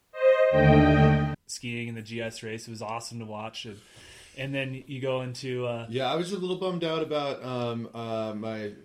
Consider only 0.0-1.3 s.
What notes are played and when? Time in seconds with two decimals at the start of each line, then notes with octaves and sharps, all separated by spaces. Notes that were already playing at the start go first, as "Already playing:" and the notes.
0.12 C5 D#5
0.50 D#2 D3 A3 D#5 G5